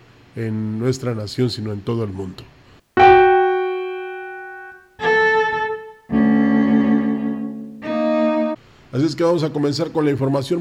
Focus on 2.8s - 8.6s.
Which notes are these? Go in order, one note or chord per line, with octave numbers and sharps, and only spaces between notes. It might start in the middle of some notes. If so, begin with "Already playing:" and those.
F#4 G5
A4
D2 C#4
A#3 D#4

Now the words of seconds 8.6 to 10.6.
Así es que vamos a comenzar con la información.